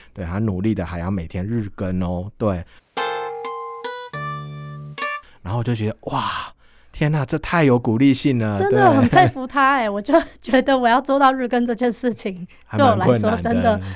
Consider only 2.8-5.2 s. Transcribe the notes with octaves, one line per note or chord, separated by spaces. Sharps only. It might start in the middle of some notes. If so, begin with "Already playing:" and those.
F4 A4 A#4 C5 G5 G#5
C6
B4
D2 D5
C#5 D5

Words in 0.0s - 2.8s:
对，他努力的还要每天日更哦，对。